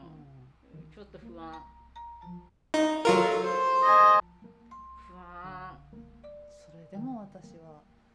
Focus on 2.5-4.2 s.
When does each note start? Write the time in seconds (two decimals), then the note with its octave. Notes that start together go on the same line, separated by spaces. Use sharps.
2.74 D#4
3.05 F#3 F4 A4 A#4
3.44 C5
3.83 D#5 G#5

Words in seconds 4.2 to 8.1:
不安。それでも私は